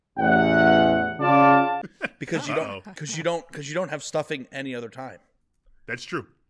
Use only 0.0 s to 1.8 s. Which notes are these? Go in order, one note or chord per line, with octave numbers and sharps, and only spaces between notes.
A1 E2 F#5
C#3 F4 D5 A5